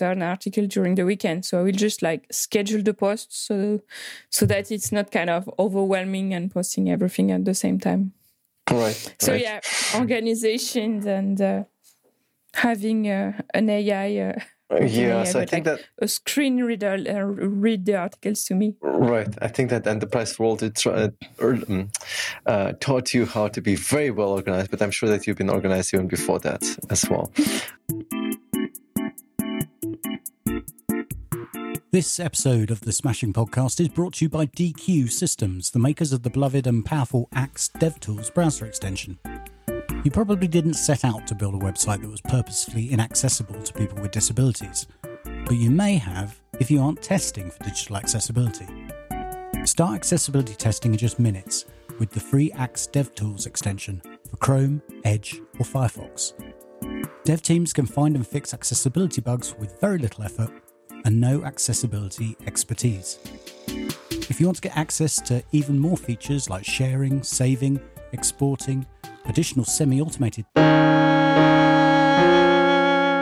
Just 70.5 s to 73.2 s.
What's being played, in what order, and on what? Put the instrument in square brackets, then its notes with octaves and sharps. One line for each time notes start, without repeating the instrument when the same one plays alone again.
[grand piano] D#3 [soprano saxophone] C#4
[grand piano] D#3
F3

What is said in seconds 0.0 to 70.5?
10 article during the weekend. So I will just like schedule the posts so, so that it's not kind of overwhelming and posting everything at the same time. Right. So right. yeah, organization and uh, having uh, an AI, uh, Yes, I think like that a screen reader uh, read the articles to me. right. I think that enterprise world it uh, er, um, uh, taught you how to be very well organized, but I'm sure that you've been organized even before that as well. This episode of the Smashing Podcast is brought to you by Deque Systems, the makers of the beloved and powerful Axe DevTools browser extension. You probably didn't set out to build a website that was purposefully inaccessible to people with disabilities, but you may have if you aren't testing for digital accessibility. Start accessibility testing in just minutes with the free Axe DevTools extension for Chrome, Edge, or Firefox. Dev teams can find and fix accessibility bugs with very little effort and no accessibility expertise. If you want to get access to even more features like sharing, saving, exporting, additional semi automated